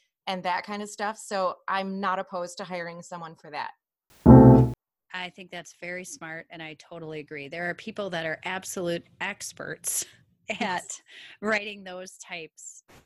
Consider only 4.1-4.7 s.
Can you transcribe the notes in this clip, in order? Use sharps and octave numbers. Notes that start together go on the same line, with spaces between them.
C2 B2 A3 C4